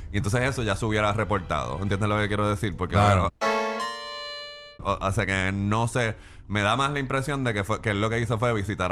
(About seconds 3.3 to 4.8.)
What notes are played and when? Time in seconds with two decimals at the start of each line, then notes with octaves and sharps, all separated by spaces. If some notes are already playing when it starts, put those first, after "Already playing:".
3.42 A3 A#3 C#4 E4 A4
3.80 D5 A#5 C6